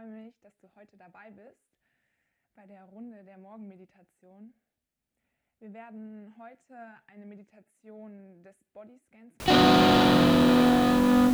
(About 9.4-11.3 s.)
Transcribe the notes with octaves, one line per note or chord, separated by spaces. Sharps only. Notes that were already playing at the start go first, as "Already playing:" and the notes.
B3 D4 F#4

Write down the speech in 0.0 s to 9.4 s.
mich, dass du heute dabei bist bei der Runde der Morgenmeditation. Wir werden heute eine Meditation des Bodyscans